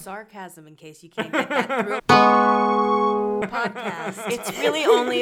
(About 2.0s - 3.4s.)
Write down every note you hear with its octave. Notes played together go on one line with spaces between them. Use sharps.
G#3 B3 G#4 B4 C#6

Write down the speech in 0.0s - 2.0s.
sarcasm in case you can't get that through